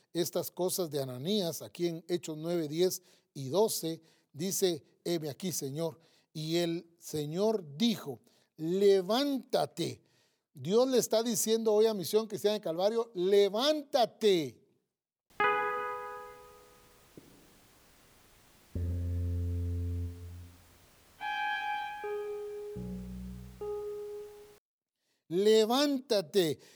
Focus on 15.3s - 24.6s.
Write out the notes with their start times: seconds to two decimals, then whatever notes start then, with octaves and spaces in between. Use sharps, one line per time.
15.40 G#4 B4
18.75 F2
21.20 G5 G#5
22.04 G#4
22.76 B1
23.61 G#4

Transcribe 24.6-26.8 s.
levántate.